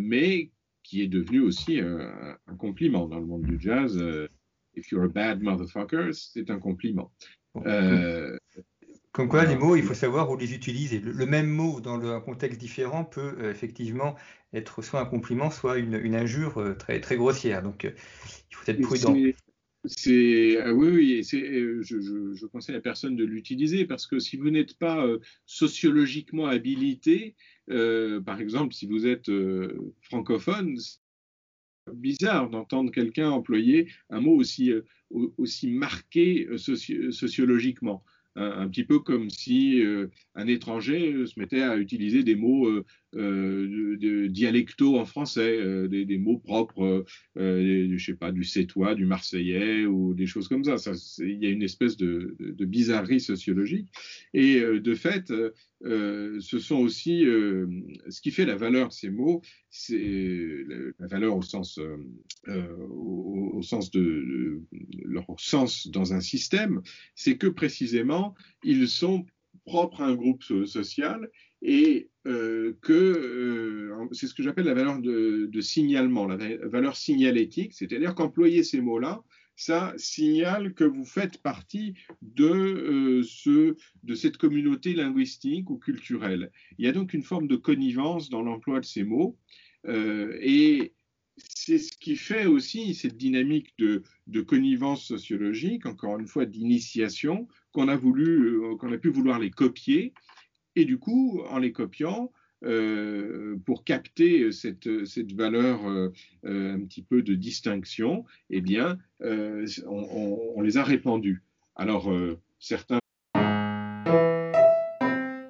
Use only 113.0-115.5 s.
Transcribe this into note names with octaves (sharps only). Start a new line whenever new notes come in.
G#2
E3
E5
C4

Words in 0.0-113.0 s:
mais qui est devenue aussi un, un, compliment dans le monde du jazz. Euh, if you're a bad motherfucker, c'est un compliment. Comme quoi, les mots, il faut savoir où les utiliser. Le, même mot dans un contexte différent peut effectivement être soit un compliment, soit une, injure très, très grossière. Donc, il faut être prudent. C'est euh, oui, oui, euh, je, je, je, conseille à personne de l'utiliser parce que si vous n'êtes pas euh, sociologiquement habilité, par exemple, si vous êtes francophone, c'est bizarre d'entendre quelqu'un employer un mot aussi aussi marqué sociologiquement. Un, petit peu comme si euh, un étranger euh, se mettait à utiliser des mots euh, euh de, dialectaux en français, des, des, mots propres, je sais pas, du sétois, du marseillais ou des choses comme ça. ça il y a une espèce de, de bizarrerie sociologique. Et de fait, ce sont aussi ce qui fait la valeur de ces mots, c'est la valeur au sens, au, au, sens de, de leur sens dans un système, c'est que précisément ils sont propres à un groupe social et euh, que euh, c'est ce que j'appelle la valeur de, signalement, la valeur signalétique, c'est-à-dire qu'employer ces mots-là, ça signale que vous faites partie de euh, ce, de cette communauté linguistique ou culturelle. Il y a donc une forme de connivence dans l'emploi de ces mots et c'est ce qui fait aussi cette dynamique de, connivence sociologique, encore une fois d'initiation, qu'on a voulu, euh, qu'on a pu vouloir les copier, et du coup, en les copiant, euh, pour capter cette, valeur euh, un petit peu de distinction, eh bien, on, les a répandus. Alors, certains